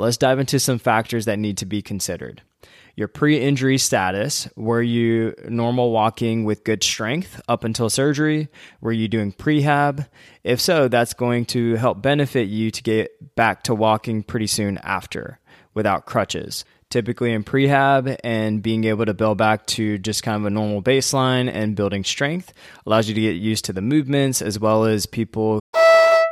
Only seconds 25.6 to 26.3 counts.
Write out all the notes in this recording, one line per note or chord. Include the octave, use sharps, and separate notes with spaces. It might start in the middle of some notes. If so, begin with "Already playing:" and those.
E5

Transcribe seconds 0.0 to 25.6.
let's dive into some factors that need to be considered. Your pre injury status. Were you normal walking with good strength up until surgery? Were you doing prehab? If so, that's going to help benefit you to get back to walking pretty soon after without crutches typically in prehab and being able to build back to just kind of a normal baseline and building strength allows you to get used to the movements as well as people